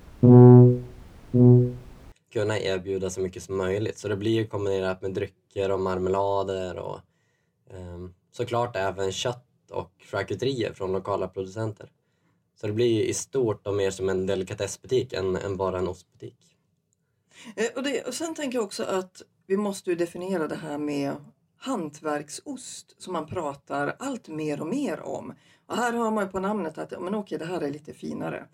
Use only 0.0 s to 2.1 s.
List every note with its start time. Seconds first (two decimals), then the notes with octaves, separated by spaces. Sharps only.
0.23 B2
1.34 B2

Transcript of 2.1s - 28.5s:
kunna erbjuda så mycket som möjligt. Så det blir ju kombinerat med drycker och marmelader och um, såklart även kött och charkuterier från lokala producenter. Så det blir ju i stort och mer som en delikatessbutik än, än bara en ostbutik. Eh, och, det, och sen tänker jag också att vi måste ju definiera det här med hantverksost som man pratar allt mer och mer om. Och här har man ju på namnet att men okej, det här är lite finare.